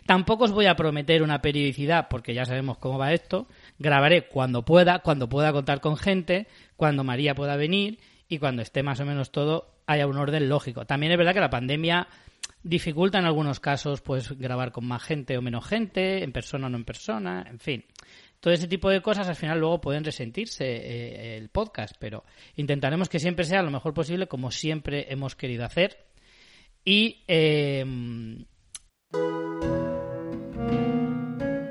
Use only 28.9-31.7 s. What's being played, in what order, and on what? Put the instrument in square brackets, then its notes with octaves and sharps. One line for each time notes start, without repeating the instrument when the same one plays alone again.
[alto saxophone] E3 [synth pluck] G#4 B4 B5
[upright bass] E2 B2 [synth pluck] E4 C#5
[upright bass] A3 C4
[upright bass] C2 G#3 [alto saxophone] A#3
[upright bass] B2 [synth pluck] D#3 B3
[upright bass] E3 A3 [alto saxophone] C#4